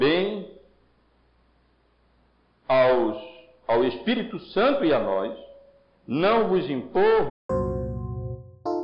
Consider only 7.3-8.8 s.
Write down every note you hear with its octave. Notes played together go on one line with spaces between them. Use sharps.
C2 F#2 A#2 F#4 C5
D#4 F4 A4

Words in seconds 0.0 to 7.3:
bem aos, ao Espírito Santo e a nós não vos impor